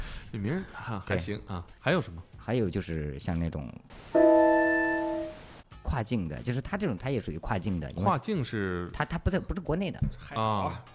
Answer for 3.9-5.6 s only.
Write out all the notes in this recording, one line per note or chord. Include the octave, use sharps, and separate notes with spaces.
E4 B4 D#5 A5